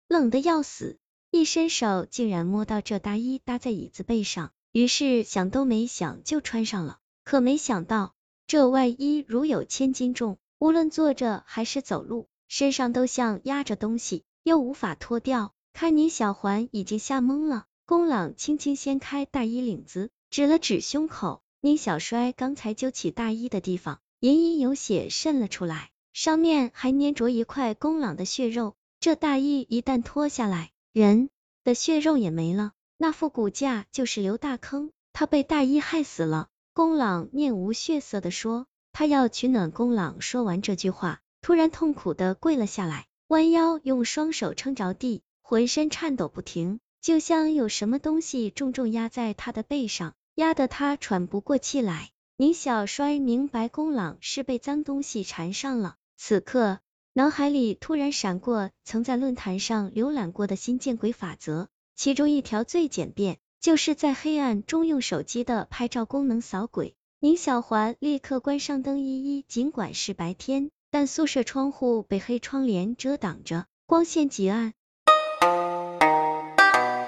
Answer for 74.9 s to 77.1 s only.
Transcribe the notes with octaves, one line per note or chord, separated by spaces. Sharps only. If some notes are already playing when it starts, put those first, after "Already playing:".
D#5
F3
D#3
G4
B2